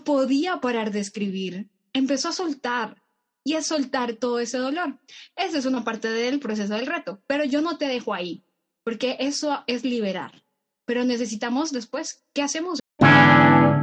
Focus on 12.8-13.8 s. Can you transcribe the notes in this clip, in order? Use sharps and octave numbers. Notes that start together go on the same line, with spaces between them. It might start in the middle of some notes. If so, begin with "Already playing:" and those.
E2 G#2 D3 E3 C#4 D4